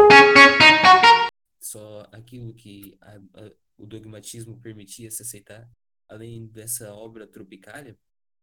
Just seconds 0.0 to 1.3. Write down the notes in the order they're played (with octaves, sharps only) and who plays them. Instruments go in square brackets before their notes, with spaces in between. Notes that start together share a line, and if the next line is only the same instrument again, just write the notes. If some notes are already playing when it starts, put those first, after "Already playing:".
Already playing: [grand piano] G#4
[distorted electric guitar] C#4
C#4
D#4
F#4
A#4